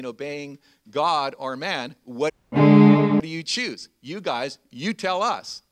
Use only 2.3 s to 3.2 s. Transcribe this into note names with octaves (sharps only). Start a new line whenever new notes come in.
D3 G#3